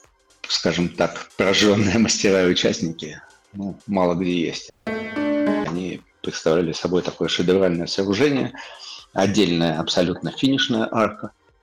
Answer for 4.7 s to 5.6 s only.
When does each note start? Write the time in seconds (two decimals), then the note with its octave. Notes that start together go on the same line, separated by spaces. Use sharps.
4.87 A3
5.16 D4
5.46 G#3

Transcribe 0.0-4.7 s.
скажем так, пораженные мастера и участники, ну, мало где есть.